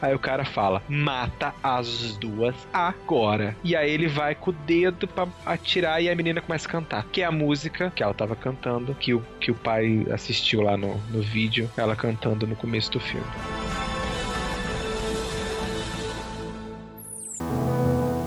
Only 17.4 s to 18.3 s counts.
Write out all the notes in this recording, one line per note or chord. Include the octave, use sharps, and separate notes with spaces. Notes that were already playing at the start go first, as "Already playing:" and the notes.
Already playing: E2
F1
B3
E2
E2